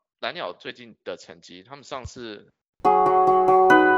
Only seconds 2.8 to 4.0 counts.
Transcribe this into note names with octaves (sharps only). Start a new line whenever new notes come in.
F#3 G#4
F#3
F#3
F#3
D#4 B4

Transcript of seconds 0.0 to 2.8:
蓝鸟最近的成绩，他们上次